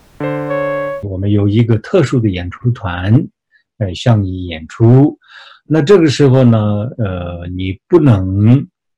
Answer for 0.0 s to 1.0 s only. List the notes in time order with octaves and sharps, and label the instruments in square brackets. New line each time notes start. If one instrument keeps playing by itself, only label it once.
[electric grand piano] D3 C5
[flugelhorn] C#5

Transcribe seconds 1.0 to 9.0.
我们有一个特殊的演出团，呃，向你演出。那这个时候呢，呃，你不能，